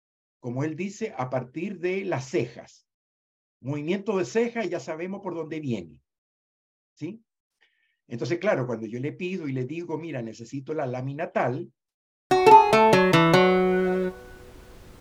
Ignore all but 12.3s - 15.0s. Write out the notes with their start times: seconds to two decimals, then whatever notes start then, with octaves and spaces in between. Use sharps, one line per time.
12.31 F#4
12.46 A4
12.51 G#4
12.73 A3
12.93 F#3
13.13 E3
13.33 F#3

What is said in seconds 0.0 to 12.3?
como él dice, a partir de las cejas. Movimiento de ceja, ya sabemos por dónde viene. ¿Sí? Entonces, claro, cuando yo le pido y le digo, mira, necesito la lámina tal,